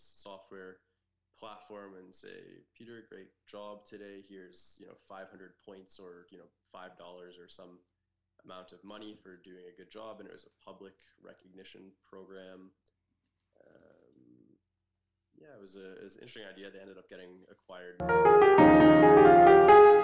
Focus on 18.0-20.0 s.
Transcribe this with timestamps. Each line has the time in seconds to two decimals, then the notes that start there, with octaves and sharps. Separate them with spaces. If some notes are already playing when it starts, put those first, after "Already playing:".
Already playing: D#2 F3
18.09 A#4
18.25 G#4
18.42 G4
18.58 D#2 C#3 F3 D#4
18.80 D#4
19.02 G#4
19.17 G4
19.25 F4
19.47 G4
19.68 G#4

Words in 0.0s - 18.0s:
software platform and say, Peter, great job today. Here's you know 500 points or you know five dollars or some amount of money for doing a good job, and it was a public recognition program. Um, yeah, it was, a, it was an interesting idea. They ended up getting acquired